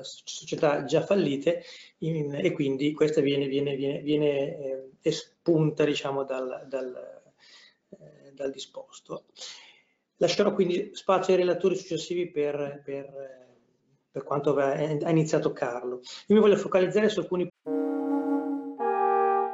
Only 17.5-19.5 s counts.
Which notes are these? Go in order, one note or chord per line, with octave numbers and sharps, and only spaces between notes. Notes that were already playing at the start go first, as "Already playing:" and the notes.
D#3 C#4
A#3 G4 A#4 G#5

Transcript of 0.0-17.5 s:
società già fallite in, e quindi questa viene, viene, viene, viene eh, espunta diciamo, dal, dal, eh, dal, disposto. Lascerò quindi spazio ai relatori successivi per, per, per quanto ha iniziato Carlo. Io mi voglio focalizzare su alcuni